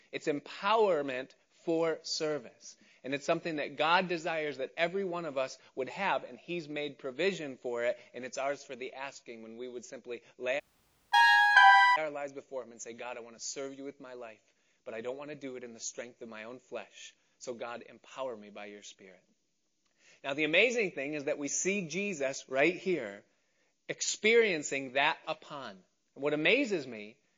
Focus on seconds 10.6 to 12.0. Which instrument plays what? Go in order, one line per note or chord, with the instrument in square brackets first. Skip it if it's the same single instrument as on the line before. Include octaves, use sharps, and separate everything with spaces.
[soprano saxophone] G#5 [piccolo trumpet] A#5
[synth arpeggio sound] G5 G6 [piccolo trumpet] B5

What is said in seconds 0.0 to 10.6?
It's empowerment for service. And it's something that God desires that every one of us would have, and He's made provision for it, and it's ours for the asking when we would simply lay